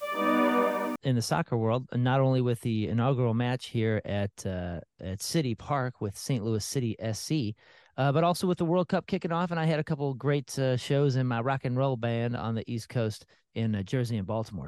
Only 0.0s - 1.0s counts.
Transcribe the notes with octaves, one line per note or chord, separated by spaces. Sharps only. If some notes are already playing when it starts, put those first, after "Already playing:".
Already playing: D5
G3 B3 D#4